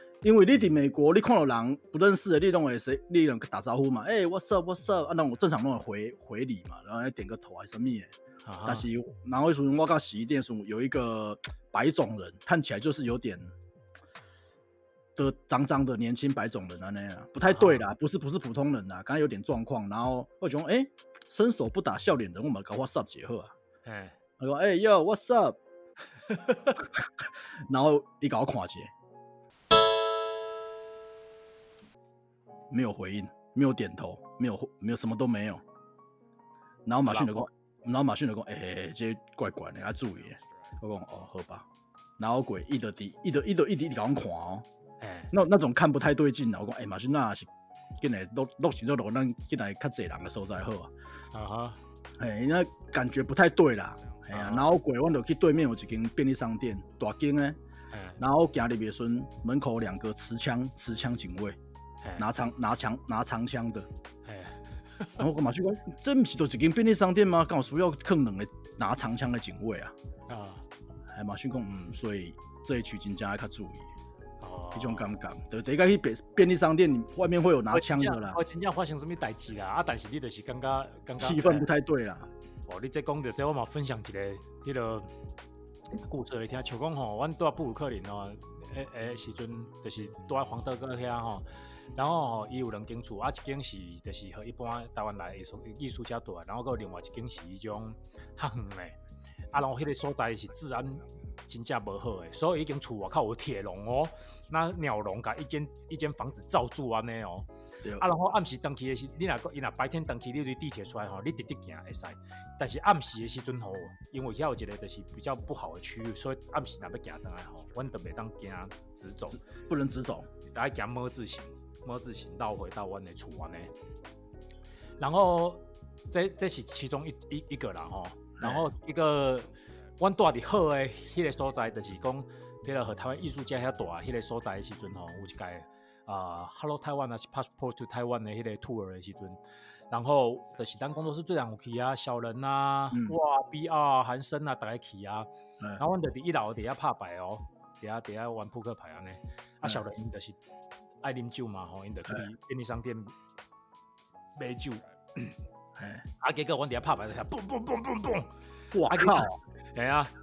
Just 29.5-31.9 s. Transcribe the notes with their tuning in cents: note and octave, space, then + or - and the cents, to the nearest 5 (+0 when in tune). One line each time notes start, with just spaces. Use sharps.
E4 +0 A4 +0 C#5 +0